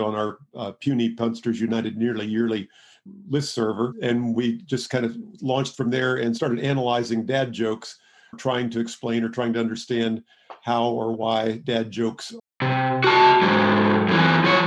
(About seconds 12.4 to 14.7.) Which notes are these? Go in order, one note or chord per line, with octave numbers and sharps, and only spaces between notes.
C3
F#4 A5
G#2 F#3
F#2 E3
F3 C#5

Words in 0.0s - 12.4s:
on our uh, Puny Punsters United Nearly Yearly list server. And we just kind of launched from there and started analyzing dad jokes, trying to explain or trying to understand how or why dad jokes